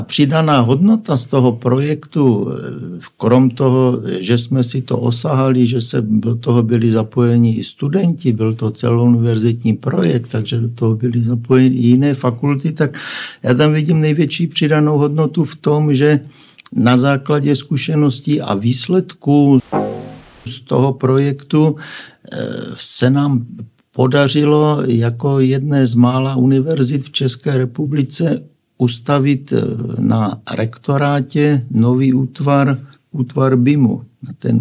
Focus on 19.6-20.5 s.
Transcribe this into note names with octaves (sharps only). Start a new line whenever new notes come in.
A2 D#3 G#3 A#3 C4 F#4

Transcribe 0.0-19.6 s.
přidaná hodnota z toho projektu, krom toho, že jsme si to osahali, že se do toho byli zapojeni i studenti, byl to celouniverzitní projekt, takže do toho byly zapojeni i jiné fakulty, tak já tam vidím největší přidanou hodnotu v tom, že na základě zkušeností a výsledků